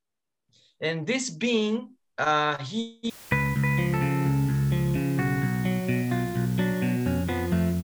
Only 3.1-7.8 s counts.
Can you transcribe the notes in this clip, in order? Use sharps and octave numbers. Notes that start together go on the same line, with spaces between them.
C#2 B4
C#2
B4
F3
A4
C#3
C#2
C#2
F3
C#3
B1 F#4
B1
F#3
B2
B1 F4
B1
F#3 D4
B2
F2 C#4
F3 B3
F2 A3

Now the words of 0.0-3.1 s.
And this being uh, he